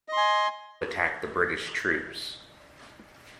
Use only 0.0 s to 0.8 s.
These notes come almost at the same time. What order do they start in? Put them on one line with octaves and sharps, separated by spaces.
D#5 C6 G#5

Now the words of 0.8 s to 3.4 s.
attack the British troops.